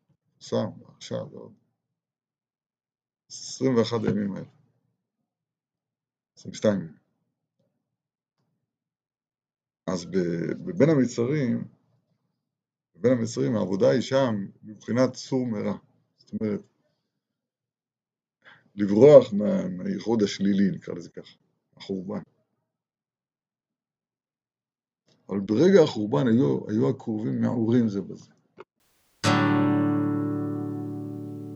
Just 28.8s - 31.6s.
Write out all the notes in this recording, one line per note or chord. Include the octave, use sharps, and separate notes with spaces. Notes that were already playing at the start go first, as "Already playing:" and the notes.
A2 D3 F#3 G3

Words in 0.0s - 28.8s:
שם, עכשיו, ועוד. 21 הימים האלה, 22 ימים. אז בבין המצרים, בבין המצרים העבודה היא שם מבחינת סור מרע. זאת אומרת, לברוח מה, מהייחוד השלילי, נקרא לזה ככה, החורבן. אבל ברגע החורבן היו, היו הקרובים מעורים זה בזה.